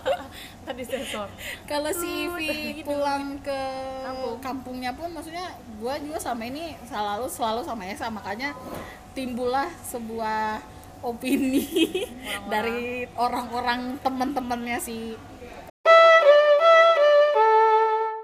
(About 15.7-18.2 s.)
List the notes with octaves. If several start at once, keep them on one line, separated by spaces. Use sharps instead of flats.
E5
D5
E5
D5
A4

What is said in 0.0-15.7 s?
Tadi sensor. Kalau si Ivi pulang ke Kampung. kampungnya pun maksudnya gue juga sama ini selalu selalu sama Esa. Makanya timbullah sebuah opini dari orang-orang teman-temannya si